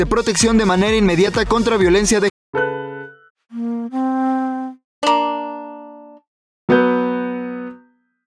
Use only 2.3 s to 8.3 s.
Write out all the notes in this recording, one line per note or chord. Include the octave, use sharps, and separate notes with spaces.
C#3 A4 B4 F#6
A#3
C4
A#3 D4
F#3 B3 B4 G6